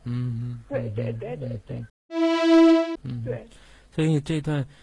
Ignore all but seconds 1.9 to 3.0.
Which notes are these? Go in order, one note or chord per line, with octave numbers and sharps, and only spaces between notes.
E4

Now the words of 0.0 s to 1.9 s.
嗯嗯。对对对对对。